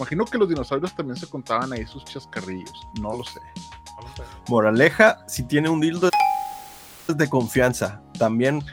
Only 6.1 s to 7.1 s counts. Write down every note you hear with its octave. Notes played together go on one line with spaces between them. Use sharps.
G#5
G5